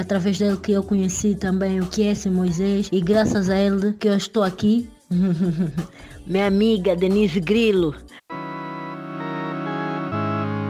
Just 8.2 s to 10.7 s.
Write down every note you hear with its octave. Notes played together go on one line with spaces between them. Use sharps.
D#3 F#3 C#4 E4 B4 B5
A#4 A#5
G#4 G#5
G#2 D#3 G#3 C#4 E4 E5